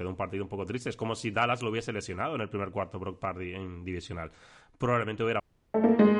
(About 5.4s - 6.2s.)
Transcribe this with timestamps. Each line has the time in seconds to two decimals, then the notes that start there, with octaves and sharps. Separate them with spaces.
5.74 A3
5.84 A#3
5.99 G#3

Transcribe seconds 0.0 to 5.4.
quedó un partido un poco triste. Es como si Dallas lo hubiese lesionado en el primer cuarto Brock Party en divisional. Probablemente hubiera